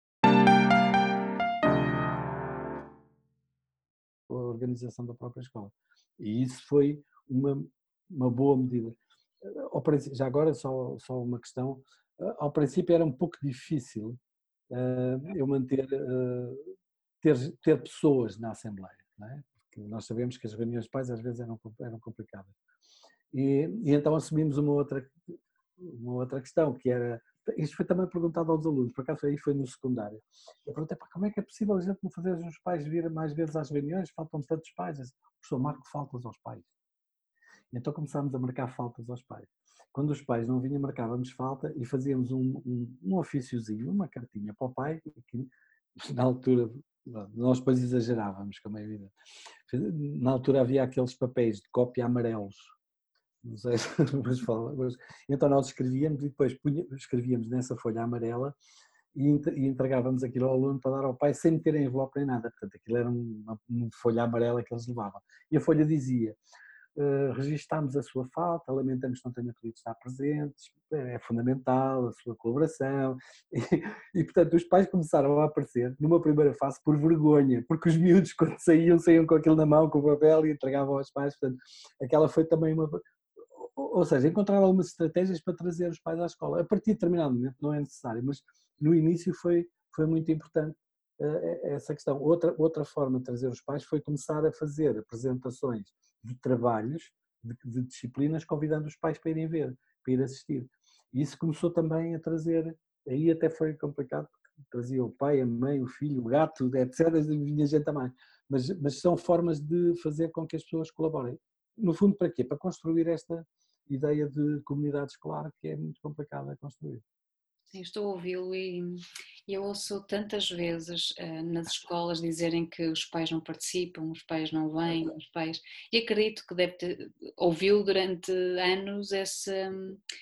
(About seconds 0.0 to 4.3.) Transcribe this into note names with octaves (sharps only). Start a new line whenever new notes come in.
C3 G3 A#3 D4 A5
G5
F5
G5
F5
D2 C3 F3 A3 D4 D#5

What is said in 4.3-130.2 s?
organização da própria escola. E isso foi uma, uma boa medida. Já agora, só, só uma questão. Ao princípio era um pouco difícil eu manter, uh, ter, ter pessoas na Assembleia, é? porque nós sabemos que as reuniões de pais às vezes eram, eram complicadas. E, e então assumimos uma outra, uma outra questão, que era isto foi também perguntado aos alunos, por acaso aí foi no secundário. Eu perguntei, pá, como é que é possível a gente não fazer os pais vir mais vezes às reuniões? Faltam tantos pais. O professor Marco faltas aos pais. E então começámos a marcar faltas aos pais. Quando os pais não vinham, marcávamos falta e fazíamos um, um, um ofíciozinho, uma cartinha para o pai, que na altura nós depois exagerávamos, como é evidente. Na altura havia aqueles papéis de cópia amarelos não sei se mas fala, mas, então nós escrevíamos e depois punha, escrevíamos nessa folha amarela e entregávamos aquilo ao aluno para dar ao pai sem meter envelope nem nada, portanto aquilo era uma, uma folha amarela que eles levavam. E a folha dizia, uh, registamos a sua falta, lamentamos que não tenha podido estar presentes, é fundamental a sua colaboração, e, e, portanto os pais começaram a aparecer numa primeira fase por vergonha, porque os miúdos quando saíam, saíam com aquilo na mão, com o papel e entregavam aos pais, portanto aquela foi também uma, ou seja, encontrar algumas estratégias para trazer os pais à escola. A partir de determinado momento não é necessário, mas no início foi, foi muito importante uh, essa questão. Outra, outra forma de trazer os pais foi começar a fazer apresentações de trabalhos, de, de disciplinas, convidando os pais para irem ver, para ir assistir. E isso começou também a trazer, aí até foi complicado, trazia o pai, a mãe, o filho, o gato, etc., vinha gente também. Mas, mas são formas de fazer com que as pessoas colaborem. No fundo, para quê? Para construir esta, ideia de comunidade escolar que é muito complicada a construir. Estou a ouvi-lo e eu ouço tantas vezes uh, nas escolas dizerem que os pais não participam, os pais não vêm, os pais. E acredito que deve ter, ouviu durante anos esse, uh,